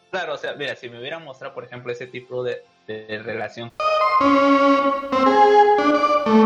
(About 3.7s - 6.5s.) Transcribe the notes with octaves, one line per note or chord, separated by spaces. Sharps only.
D#5
C6
C#4
C4
G#4
D4
D5
A3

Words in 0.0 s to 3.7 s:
Claro, o sea, mira, si me hubieran mostrado, por ejemplo, ese tipo de, de relación